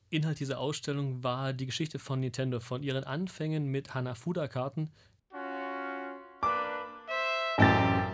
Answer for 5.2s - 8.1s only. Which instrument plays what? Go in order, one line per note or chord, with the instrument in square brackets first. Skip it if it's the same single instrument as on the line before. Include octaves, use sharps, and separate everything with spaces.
[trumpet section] C#4 F4 F#4
[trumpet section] A#3 D4 B4 [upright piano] D6
[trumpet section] C5 E5
[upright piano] A1 F#2 A6 [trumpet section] A#3 C4 G4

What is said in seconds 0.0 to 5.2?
Inhalt dieser Ausstellung war die Geschichte von Nintendo, von ihren Anfängen mit Hanafuda-Karten,